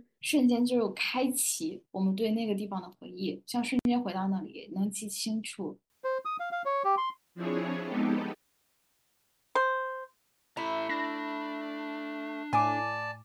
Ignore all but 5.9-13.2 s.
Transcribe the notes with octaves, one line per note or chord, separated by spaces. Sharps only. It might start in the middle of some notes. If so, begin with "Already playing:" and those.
C5
D#6
F5
F5
C#5
G4
C6
F3 C4 D4 E4 G#4 C#5
G#3 B3 D#4 G4 A4
C5
A3 E4 E5 A#5
D4 A#6
A2 D5 G#5 A5 D6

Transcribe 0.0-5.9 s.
瞬间就开启我们对那个地方的回忆，像瞬间回到那里，能记清楚。